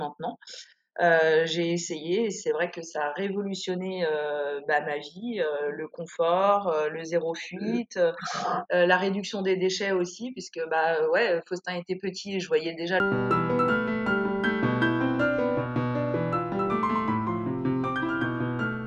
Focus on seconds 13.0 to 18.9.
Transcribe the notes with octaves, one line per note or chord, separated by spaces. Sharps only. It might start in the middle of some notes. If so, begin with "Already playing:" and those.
Already playing: G3 F6
B2
E3 E6
B3
E6
A3 F6
A3
G3 F6
G3
A3 G6
B2
E4 G6
C4
D4 F6
B3
B2
B2
D4
E3
F4 E6
G3
E6
A3 D6
C6
A3
C6
A2 B5
F3 C6
C3
C3
C4 D6
G6
E4
F6
B2 G6
B2
A3 F6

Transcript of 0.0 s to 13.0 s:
maintenant. Euh, j'ai essayé c'est vrai que ça a révolutionné euh, bah, ma vie, euh, le confort, euh, le zéro fuite, euh, la réduction des déchets aussi, puisque bah ouais, Faustin était petit et je voyais déjà